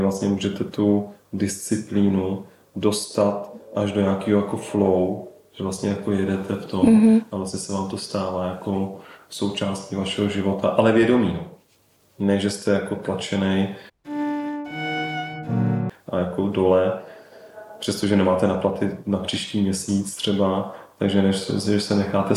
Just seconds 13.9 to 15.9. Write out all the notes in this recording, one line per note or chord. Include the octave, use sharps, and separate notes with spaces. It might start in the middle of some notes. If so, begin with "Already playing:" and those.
D4
D#3 F#5
A#2 D3 F#3 A#3